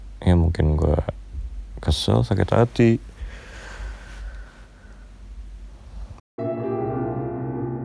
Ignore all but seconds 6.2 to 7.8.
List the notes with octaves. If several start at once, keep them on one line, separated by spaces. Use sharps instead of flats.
A#2 E5
A#2 G#4
G4
C2
F4
C2
C2
C2
A#2